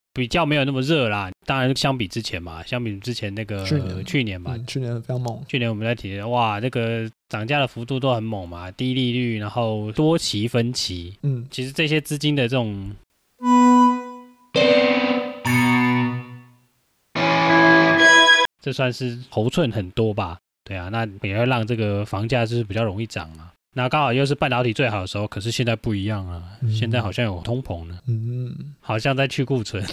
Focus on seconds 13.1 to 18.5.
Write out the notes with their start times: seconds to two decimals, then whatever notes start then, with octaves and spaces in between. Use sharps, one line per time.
13.41 B3 B4
14.56 B3 C4 B4 D5
15.46 B2 A#5 A6 C#7
17.16 E3 C#4
17.50 E4
18.00 B4 G#6